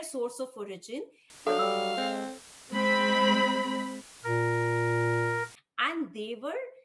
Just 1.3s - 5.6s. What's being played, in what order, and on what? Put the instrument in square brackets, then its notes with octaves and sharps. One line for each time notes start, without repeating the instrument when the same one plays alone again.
[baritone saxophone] F#3 [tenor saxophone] D4 [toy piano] A4 C#5 [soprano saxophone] F5
[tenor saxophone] G3 [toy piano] E6
[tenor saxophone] G#3 [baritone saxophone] C4
[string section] G#3 C4 B5
[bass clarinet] A#2 [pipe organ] A#4